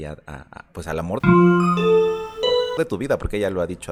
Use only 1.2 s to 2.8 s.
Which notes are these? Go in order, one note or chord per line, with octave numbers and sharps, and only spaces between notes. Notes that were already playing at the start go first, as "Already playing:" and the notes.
F3
D#6
A4
B4